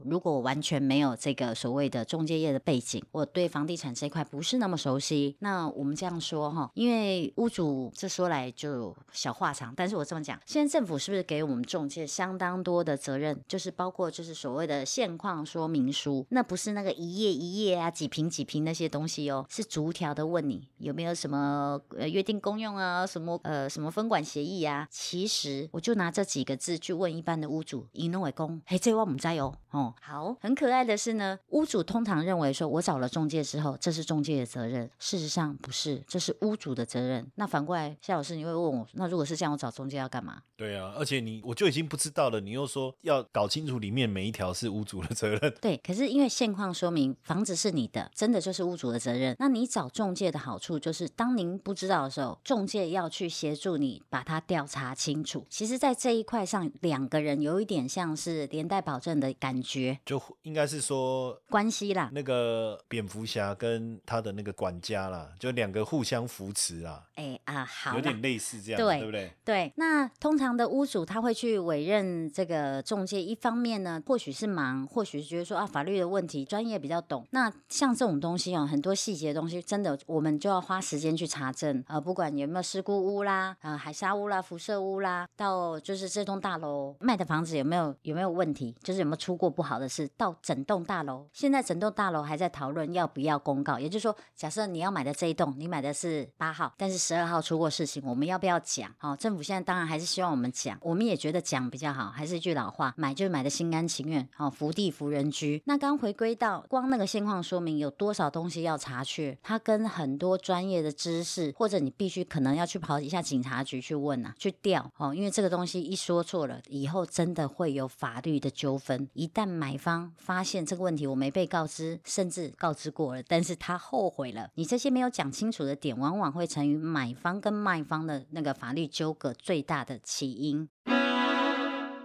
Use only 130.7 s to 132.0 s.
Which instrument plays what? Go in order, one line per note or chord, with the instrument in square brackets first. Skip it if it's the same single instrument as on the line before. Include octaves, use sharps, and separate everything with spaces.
[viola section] B3 C#4 E4